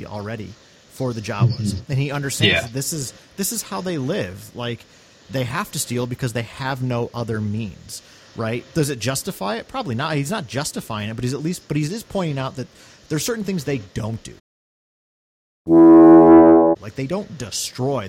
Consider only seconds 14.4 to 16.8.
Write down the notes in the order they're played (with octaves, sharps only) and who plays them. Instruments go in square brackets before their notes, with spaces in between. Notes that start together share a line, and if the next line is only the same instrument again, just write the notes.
[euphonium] E2 [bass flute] E4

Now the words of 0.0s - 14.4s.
already for the Jawas, mm-hmm. and he understands Yeah. this is this is how they live. Like they have to steal because they have no other means. Right? Does it justify it? Probably not. He's not justifying it, but he's at least, but he's just pointing out that there's certain things they don't do.